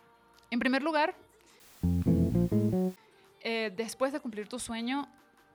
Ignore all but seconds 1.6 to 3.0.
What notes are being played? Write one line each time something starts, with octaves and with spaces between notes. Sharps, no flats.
F2
E1 F2 E3 A3
A#1 F3
A2 G#3
F#3